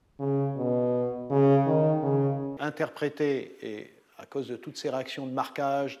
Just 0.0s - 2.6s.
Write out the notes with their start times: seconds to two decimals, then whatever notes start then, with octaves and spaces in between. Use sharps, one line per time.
0.20 C#3
0.57 B2
1.30 C#3
1.66 D#3
2.03 C#3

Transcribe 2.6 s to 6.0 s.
interprété, et à cause de toutes ces réactions de marquage,